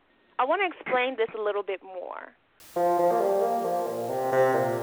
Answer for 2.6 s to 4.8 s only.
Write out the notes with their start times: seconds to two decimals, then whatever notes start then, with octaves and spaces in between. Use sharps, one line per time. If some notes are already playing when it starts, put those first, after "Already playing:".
2.76 F3
2.99 F3
3.11 A#3
3.21 G3
3.42 A#3
3.65 F3
3.87 A#2
4.10 C3
4.32 C3
4.54 A#2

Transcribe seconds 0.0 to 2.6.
I want to explain this a little bit more.